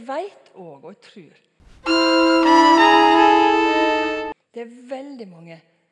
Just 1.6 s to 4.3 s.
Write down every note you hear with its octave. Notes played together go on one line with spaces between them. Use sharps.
E4 C5 F6
D4 B5
G#4 A#5
A4
D#4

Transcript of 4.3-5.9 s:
det er veldig mange